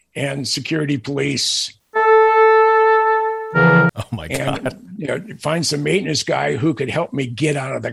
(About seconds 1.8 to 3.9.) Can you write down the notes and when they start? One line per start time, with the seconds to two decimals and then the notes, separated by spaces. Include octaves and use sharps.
1.95 A4
3.54 E2 C#3 E3 F3 A#4